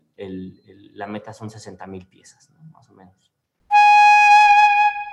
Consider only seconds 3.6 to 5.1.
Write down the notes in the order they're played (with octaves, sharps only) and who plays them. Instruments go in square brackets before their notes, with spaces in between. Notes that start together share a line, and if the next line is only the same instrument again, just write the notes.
[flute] G#5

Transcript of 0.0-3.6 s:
el, la meta son 60.000 piezas, más o menos,